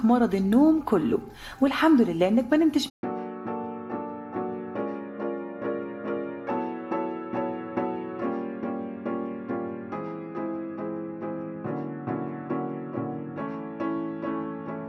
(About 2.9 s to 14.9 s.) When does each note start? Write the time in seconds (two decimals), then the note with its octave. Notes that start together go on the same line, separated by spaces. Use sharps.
3.03 F#3 A#3 D4 F#4 A4
3.46 F#3 A#3 D4 F#4 A4
3.90 F#3 A#3 D4 F#4 A4
4.32 F#3 A#3 D4 F#4 A4
4.75 G#3 C#4 F4 A#4 D5
5.18 G#3 C#4 F4 A#4 D5
5.62 G#3 C#4 F4 A#4 D5
6.04 G#3 C#4 F4 A#4 D5
6.47 F#3 B3 E4 A4 C#5
6.91 F#3 B3 E4 A4 C#5
7.33 F#3 B3 E4 A4 C#5
7.77 F#3 B3 E4 A4 C#5
8.19 G3 A#3 C#4 F4
8.63 G3 A#3 C#4 F4
9.05 G3 A#3 C#4 F4
9.48 G3 A#3 C#4 F4
9.92 E3 G#3 C4 E4 G#4
10.35 E3 G#3 C4 E4 G#4
10.77 E3 G#3 C4 E4 G#4
11.21 E3 G#3 C4 E4 G#4
11.64 D3 F#3 A#3 C#4 E4
12.07 D3 F#3 A#3 C#4 E4
12.50 D3 F#3 A#3 C#4 E4
12.93 D3 F#3 A#3 C#4 E4
13.36 E3 A3 C#4 E4
13.80 E3 A3 C#4 E4
14.22 E3 A3 C#4 E4
14.66 E3 A3 C#4 E4